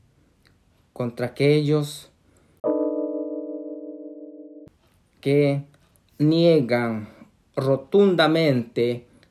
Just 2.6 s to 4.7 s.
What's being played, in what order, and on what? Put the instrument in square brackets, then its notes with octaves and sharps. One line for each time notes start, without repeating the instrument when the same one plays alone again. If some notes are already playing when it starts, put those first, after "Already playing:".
[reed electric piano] D4 D#4 A4 B4 D5 D#5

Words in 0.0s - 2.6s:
contra aquellos